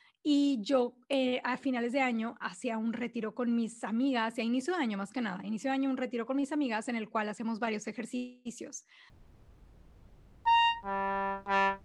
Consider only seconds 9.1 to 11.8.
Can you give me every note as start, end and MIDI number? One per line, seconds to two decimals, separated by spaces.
10.47 10.72 82
10.86 11.36 55
11.48 11.70 55